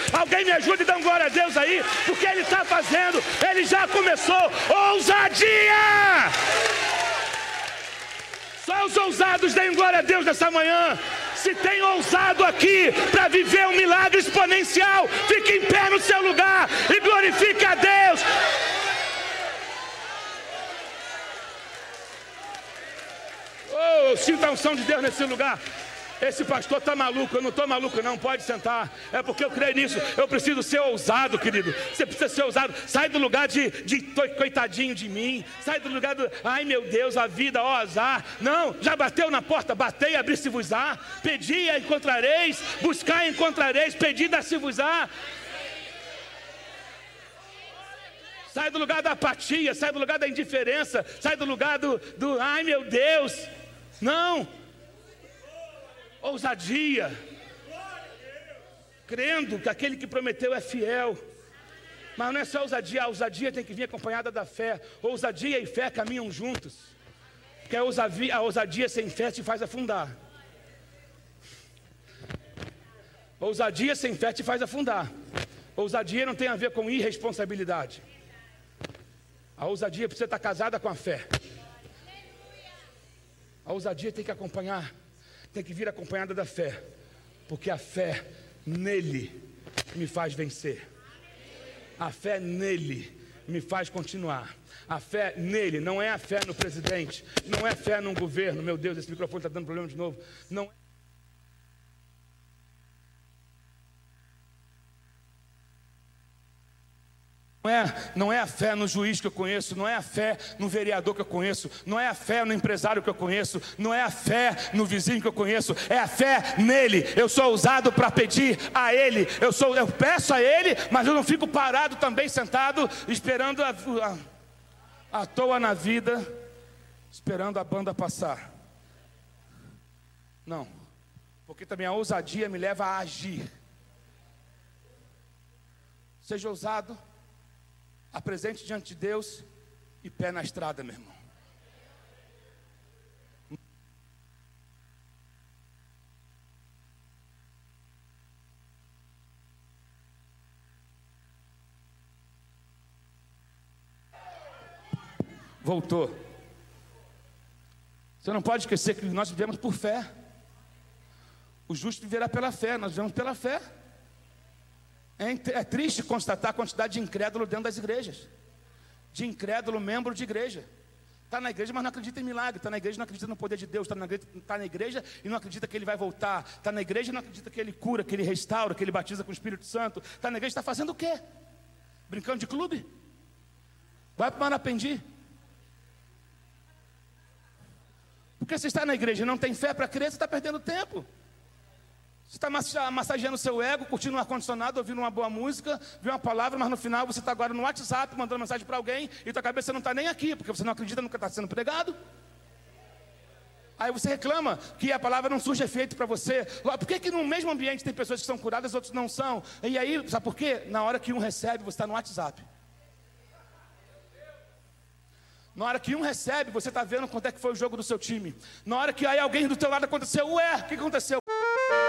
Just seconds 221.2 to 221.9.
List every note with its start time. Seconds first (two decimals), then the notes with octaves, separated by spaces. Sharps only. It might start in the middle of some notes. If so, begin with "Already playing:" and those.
221.28 A4
221.42 A#4
221.56 C5
221.70 A#4 D5